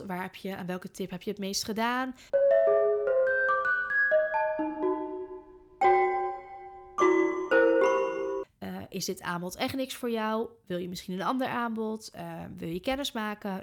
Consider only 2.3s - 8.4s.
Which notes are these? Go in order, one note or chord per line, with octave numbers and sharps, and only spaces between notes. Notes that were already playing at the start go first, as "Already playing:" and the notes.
C#5
E5
G#4
C5
G6
D6
F#6
G#6
D#5
A5
D#4
F#4
F#4 C#5 G5
E4 F#4 D5 C#6 D6
E4 A#4 C5
G4 B5 C#6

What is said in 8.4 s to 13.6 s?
Uh, is dit aanbod echt niks voor jou? Wil je misschien een ander aanbod? Uh, wil je kennis maken?